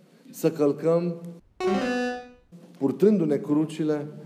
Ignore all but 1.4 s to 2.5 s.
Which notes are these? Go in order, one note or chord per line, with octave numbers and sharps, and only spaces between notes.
F#4
G3
C4
B3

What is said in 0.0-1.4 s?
să călcăm,